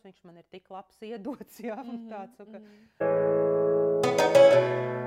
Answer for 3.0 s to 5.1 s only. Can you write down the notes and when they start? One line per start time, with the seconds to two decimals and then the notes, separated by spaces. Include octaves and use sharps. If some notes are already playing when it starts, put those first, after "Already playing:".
Already playing: A2 E3 G#3
4.03 B3
4.18 B3 D#4
4.35 C#4 E4
4.51 B2 A3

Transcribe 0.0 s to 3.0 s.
Viņš man ir tik labs iedots, jā, mm -hmm. tāds, un, ka mm -hmm.